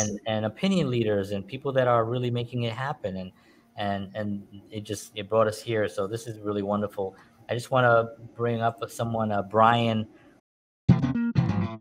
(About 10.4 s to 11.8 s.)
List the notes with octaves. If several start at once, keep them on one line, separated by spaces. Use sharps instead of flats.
B2 E3 F3 A3
E1 C3 B3 C#4
A#3
A1 B2 E3 F3
A1 G2 F3 F#3
A2